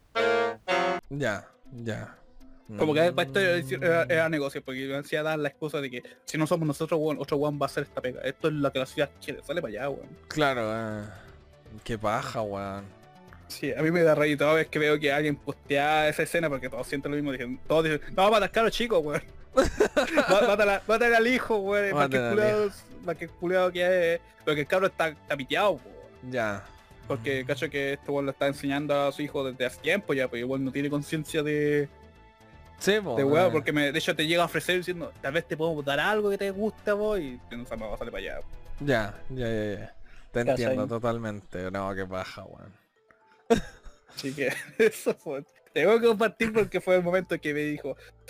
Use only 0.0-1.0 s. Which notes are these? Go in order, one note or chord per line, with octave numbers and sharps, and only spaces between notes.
A2 A#3
C3 F3 F#3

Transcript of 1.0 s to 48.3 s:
Ya, ya. Como que para esto era, Mm. era- era negocio, porque me hacía dar la excusa de que si no somos nosotros, weón, otro weón va a hacer esta pega. Esto es lo que la ciudad quiere, sale para allá, weón. Claro, eh. Qué paja, weón. Sí, a mí me da rey toda vez que veo que alguien postea esa escena porque todos sienten lo mismo, dicen, todos dicen, no, vamos a matar a los chicos, weón. Má- Mátala- Mátale al hijo, weón, para que culiado, que culiado que es, porque el cabro está, está piteado, weón. Ya. Porque cacho que este weón lo está enseñando a su hijo desde hace tiempo ya, pues igual no tiene conciencia de, Sí, po, de weón, eh. porque me, de hecho te llega a ofrecer diciendo, tal vez te podemos dar algo que te guste a vos y no se va a salir para allá. Ya, ya, ya, ya. Te entiendo totalmente. No, qué paja, weón. Así que eso fue. Tengo que compartir porque fue el momento que me dijo,